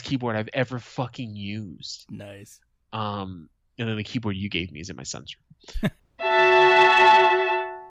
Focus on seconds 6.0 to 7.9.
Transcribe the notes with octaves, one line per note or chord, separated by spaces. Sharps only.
F#4 E5 A5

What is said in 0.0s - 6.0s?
keyboard I've ever fucking used. Nice. Um, and then the keyboard you gave me is in my son's room.